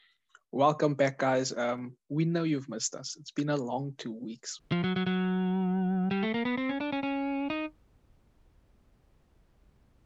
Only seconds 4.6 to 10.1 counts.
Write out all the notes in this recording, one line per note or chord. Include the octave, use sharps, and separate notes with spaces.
F3
F#3
F#3
F#3
G3
A3
A#3
B3
C4
C#4
D4
C#4
C#4
D#4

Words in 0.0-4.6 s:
Welcome back, guys. Um, we know you've missed us. It's been a long two weeks.